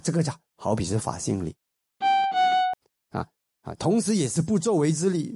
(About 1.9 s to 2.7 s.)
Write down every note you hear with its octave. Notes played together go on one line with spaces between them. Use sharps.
G5
F#5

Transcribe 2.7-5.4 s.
啊啊，同时也是不作为之力。